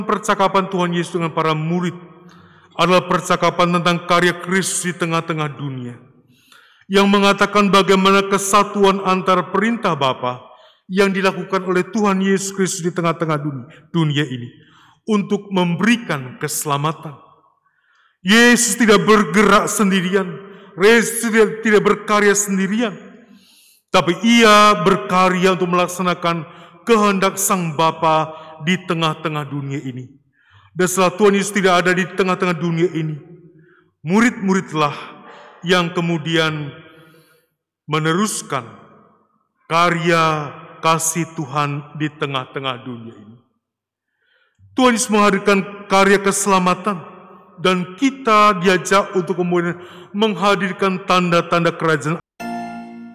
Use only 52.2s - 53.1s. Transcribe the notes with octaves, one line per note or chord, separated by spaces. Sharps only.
A#1 F5 A5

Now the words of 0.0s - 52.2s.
percakapan Tuhan Yesus dengan para murid adalah percakapan tentang karya Kristus di tengah-tengah dunia yang mengatakan bagaimana kesatuan antara perintah Bapa yang dilakukan oleh Tuhan Yesus Kristus di tengah-tengah dunia ini untuk memberikan keselamatan. Yesus tidak bergerak sendirian, Yesus tidak, berkarya sendirian, tapi ia berkarya untuk melaksanakan kehendak Sang Bapa di tengah-tengah dunia ini. Dan setelah Tuhan Yesus tidak ada di tengah-tengah dunia ini, murid-muridlah yang kemudian meneruskan karya kasih Tuhan di tengah-tengah dunia ini. Tuhan Yesus menghadirkan karya keselamatan dan kita diajak untuk kemudian menghadirkan tanda-tanda kerajaan